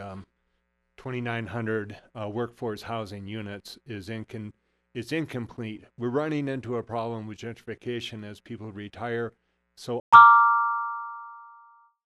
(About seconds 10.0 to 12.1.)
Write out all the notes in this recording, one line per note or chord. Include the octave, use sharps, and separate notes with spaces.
A#5 D6 F6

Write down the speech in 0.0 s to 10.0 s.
um, 2,900 uh, workforce housing units is incon is incomplete. We're running into a problem with gentrification as people retire. So